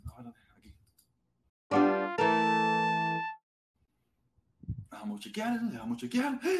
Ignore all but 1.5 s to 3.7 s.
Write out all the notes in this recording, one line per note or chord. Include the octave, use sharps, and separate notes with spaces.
G3 B3 D4 F4
E3 A3 A#4 A5